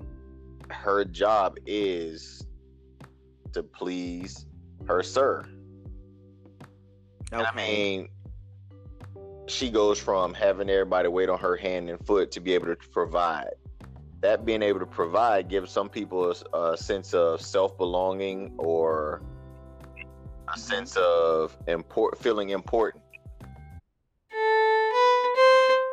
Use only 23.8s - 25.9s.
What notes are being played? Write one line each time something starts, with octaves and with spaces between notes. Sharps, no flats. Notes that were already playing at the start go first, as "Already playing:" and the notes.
A4
B4
C5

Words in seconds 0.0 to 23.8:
her job is to please her sir. Okay. I mean, she goes from having everybody wait on her hand and foot to be able to provide. That being able to provide gives some people a, a sense of self belonging or a sense of import feeling important.